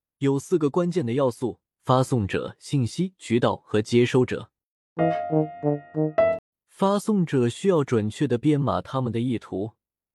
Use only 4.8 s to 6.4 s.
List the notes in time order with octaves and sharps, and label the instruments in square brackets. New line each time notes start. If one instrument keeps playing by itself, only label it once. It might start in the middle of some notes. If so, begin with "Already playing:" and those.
[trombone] E3 [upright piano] D#5 F5
[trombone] D#3
D3
D#3
[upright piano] E5